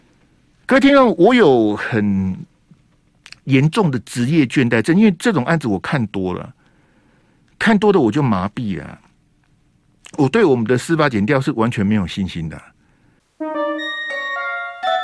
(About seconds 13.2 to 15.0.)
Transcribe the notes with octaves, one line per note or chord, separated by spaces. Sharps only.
D#4
D5
A#6
C#5
F5
F#4 E5 A6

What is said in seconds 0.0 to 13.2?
各位听众，我有很严重的职业倦怠症，因为这种案子我看多了。看多的我就麻痹了，我对我们的司法检调是完全没有信心的，